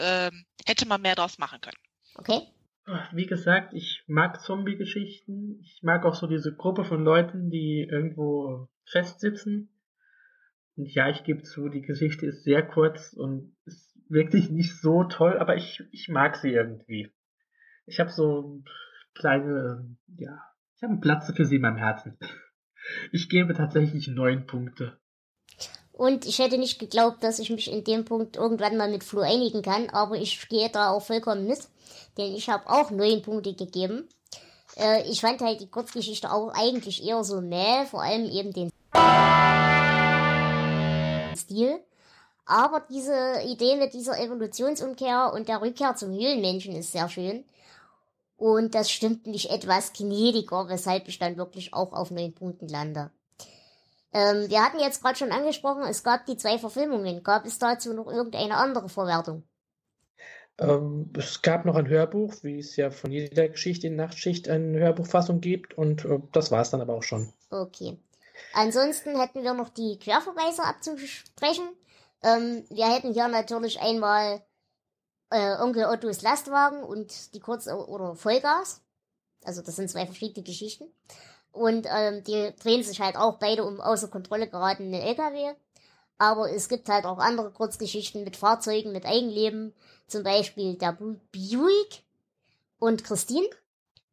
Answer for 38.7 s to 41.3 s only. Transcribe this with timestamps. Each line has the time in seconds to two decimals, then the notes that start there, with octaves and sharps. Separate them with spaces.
38.95 D#2 G3 D4 E4 F#5 B5 E6